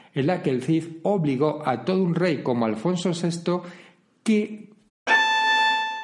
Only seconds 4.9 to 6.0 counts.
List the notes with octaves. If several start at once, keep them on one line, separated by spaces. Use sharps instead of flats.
A5